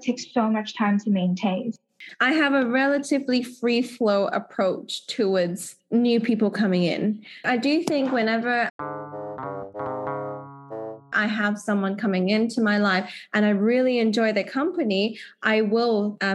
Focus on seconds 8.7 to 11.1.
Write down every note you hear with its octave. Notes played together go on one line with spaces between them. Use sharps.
G#2 D3
G#2
C3
G2 C#3
G#2 C#3
C3
C#3
A2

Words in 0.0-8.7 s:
takes so much time to maintain I have a relatively free flow approach towards new people coming in. I do think whenever